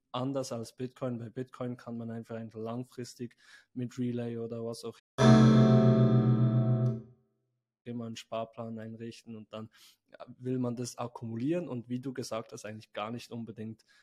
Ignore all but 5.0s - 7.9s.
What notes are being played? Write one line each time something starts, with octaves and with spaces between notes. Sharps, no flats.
B1 A2 C3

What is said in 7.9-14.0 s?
immer einen Sparplan einrichten und dann will man das akkumulieren und wie du gesagt hast, eigentlich gar nicht unbedingt